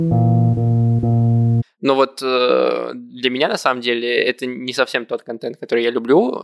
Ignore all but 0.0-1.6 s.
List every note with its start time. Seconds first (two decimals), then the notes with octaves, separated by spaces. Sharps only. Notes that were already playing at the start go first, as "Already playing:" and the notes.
Already playing: E3
0.11 A#2
0.57 A#2
1.03 A#2